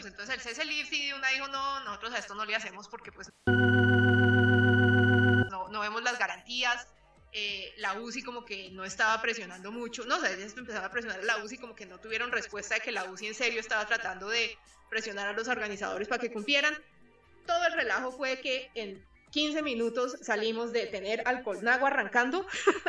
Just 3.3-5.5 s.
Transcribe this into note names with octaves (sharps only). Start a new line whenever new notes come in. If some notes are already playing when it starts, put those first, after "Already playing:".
G#2 B3 F#4 F#6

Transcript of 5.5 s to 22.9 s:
no, no vemos las garantías. Eh, la UCI como que no estaba presionando mucho, no, o sea, empezaron a presionar a la UCI como que no tuvieron respuesta de que la UCI en serio estaba tratando de presionar a los organizadores para que cumplieran. Todo el relajo fue que en 15 minutos salimos de tener al Colnago arrancando,